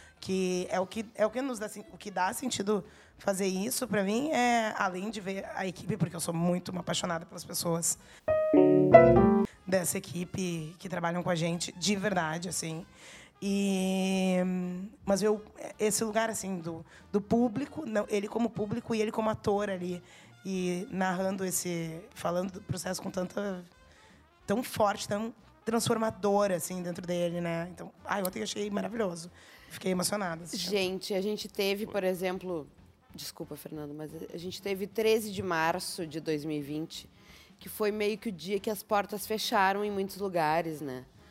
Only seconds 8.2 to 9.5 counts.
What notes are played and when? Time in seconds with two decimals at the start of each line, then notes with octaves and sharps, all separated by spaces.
8.28 D#5
8.54 D3 F#3
8.92 C2 A#2 F3 F4 B4 E5
9.16 G3 A3 G4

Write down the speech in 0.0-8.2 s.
Que é o que, é o que nos dá, o que dá sentido fazer isso, para mim, é além de ver a equipe, porque eu sou muito uma apaixonada pelas pessoas